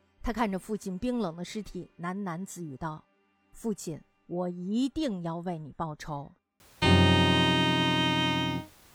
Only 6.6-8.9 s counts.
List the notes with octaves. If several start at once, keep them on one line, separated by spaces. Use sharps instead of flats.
F#2 C3 F3 D#4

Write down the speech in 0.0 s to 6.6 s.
他看着父亲冰冷的尸体，喃喃自语道：“父亲，我一定要为你报仇。”